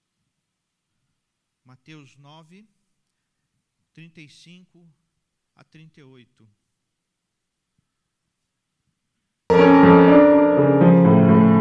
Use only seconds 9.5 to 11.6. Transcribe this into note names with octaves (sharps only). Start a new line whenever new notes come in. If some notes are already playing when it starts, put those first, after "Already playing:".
Already playing: F2 A#4
C#4
F2
D4
D4
C#3
F3
A2
A2